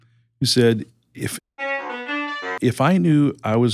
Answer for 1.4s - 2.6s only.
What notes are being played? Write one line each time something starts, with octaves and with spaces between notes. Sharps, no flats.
C#4
D2
B3
D4
D5
F#2